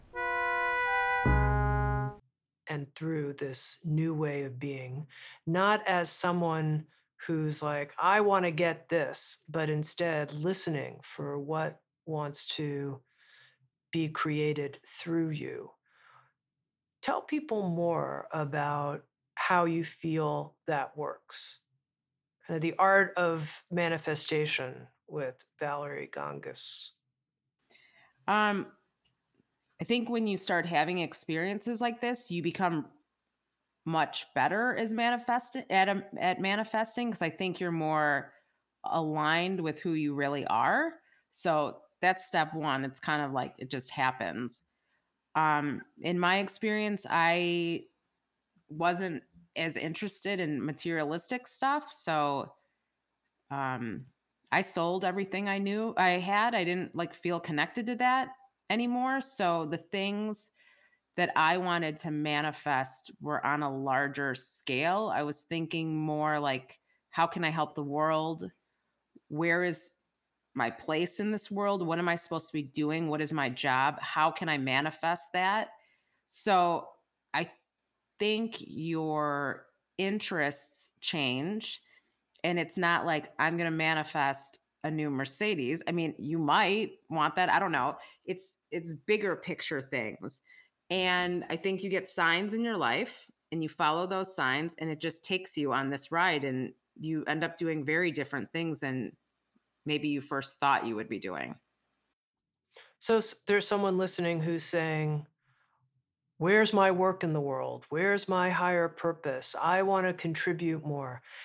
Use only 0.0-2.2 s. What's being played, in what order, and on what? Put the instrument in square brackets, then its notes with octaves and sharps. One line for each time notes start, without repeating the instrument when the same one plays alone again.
[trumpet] F4 [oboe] B4
[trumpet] G5
[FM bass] B1 [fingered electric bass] C3 [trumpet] G#3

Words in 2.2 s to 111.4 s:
and through this new way of being, not as someone who's like, I want to get this, but instead listening for what wants to be created through you. Tell people more about how you feel that works kind of the art of manifestation with Valerie Gangas? Um, I think when you start having experiences like this, you become much better as manifesting at a, at manifesting because I think you're more aligned with who you really are. So that's step one. It's kind of like it just happens. Um, in my experience, I wasn't as interested in materialistic stuff. So um I sold everything I knew I had. I didn't like feel connected to that anymore. So the things that I wanted to manifest were on a larger scale. I was thinking more like, how can I help the world? Where is my place in this world? What am I supposed to be doing? What is my job? How can I manifest that? So I think your interests change and it's not like I'm going to manifest a new Mercedes. I mean, you might want that, I don't know. It's it's bigger picture things. And I think you get signs in your life and you follow those signs and it just takes you on this ride and you end up doing very different things than maybe you first thought you would be doing. So there's someone listening who's saying, Where's my work in the world? Where's my higher purpose? I want to contribute more.